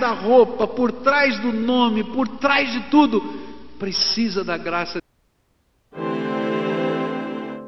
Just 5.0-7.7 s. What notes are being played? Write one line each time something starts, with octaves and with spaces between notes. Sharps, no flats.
D3 E3 A3 C4 G4 C5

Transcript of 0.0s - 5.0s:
da roupa, por trás do nome, por trás de tudo, precisa da graça